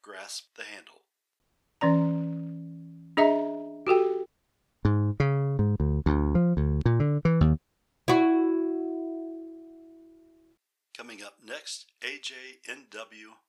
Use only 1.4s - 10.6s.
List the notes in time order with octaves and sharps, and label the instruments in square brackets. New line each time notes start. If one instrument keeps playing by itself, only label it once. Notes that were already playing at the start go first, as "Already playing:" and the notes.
[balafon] E3 C#4 D5 A#5
D4 G#4 D#5 E5 A#5
F#4 G4 A4 G5
[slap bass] G#2
C#3
G#2
D2
D2
F3
D2
A#2
D3
E3
D#2
[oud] E4 F#4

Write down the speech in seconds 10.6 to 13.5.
Coming up next, AJNW